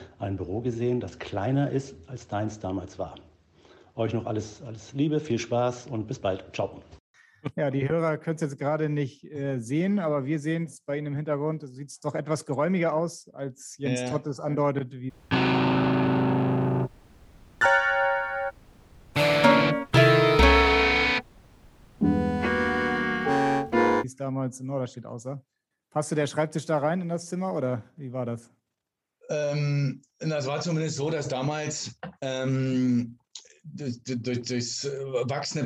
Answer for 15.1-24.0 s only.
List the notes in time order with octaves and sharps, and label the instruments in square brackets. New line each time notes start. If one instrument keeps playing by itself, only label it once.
[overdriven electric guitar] C3 F#3
[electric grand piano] C#5 G5 A#5 F6 F#6 A6
[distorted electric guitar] D3 E3 [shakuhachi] D5
[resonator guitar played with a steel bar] A#3 C#4
[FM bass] C3 [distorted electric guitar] D#3 [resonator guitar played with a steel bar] E4 F4 E5 [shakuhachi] A4
[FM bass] C2 [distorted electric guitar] A3 B3 [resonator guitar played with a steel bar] C#4 A#4
[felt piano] E2 G2 G#3 [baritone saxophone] B3
[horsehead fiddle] A#3 F#4
[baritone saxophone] C#3 [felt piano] A4 [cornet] G5
[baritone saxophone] G#2 [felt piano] A#3 [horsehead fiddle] F4 [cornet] B4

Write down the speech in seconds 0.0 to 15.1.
ein Büro gesehen, das kleiner ist, als deins damals war? Euch noch alles, alles Liebe, viel Spaß und bis bald. Ciao. Ja, die Hörer können es jetzt gerade nicht äh, sehen, aber wir sehen es bei Ihnen im Hintergrund. Es sieht doch etwas geräumiger aus, als Jens ja. Tott es andeutet, wie